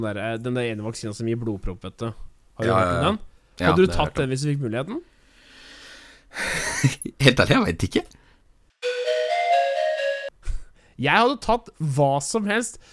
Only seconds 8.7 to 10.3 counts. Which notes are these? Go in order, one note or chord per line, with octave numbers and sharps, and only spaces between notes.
B4
D#5
F5
C#5
D#5
C#5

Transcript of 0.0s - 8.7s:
der, den der ene vaksinen som gir blodpropp, vet du. Har du Ja, hørt om den? Ja, Hadde du tatt den hvis du fikk muligheten? Helt ærlig, jeg veit ikke.